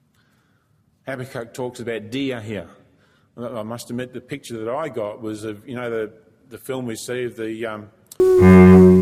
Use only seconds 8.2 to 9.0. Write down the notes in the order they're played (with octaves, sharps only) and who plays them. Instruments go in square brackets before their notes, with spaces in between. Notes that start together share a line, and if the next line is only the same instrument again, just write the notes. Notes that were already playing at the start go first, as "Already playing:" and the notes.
Already playing: [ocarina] F#4
[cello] F#2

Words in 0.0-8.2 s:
Habakkuk talks about deer here. I must admit, the picture that I got was of, you know, the, the film we see of the, um,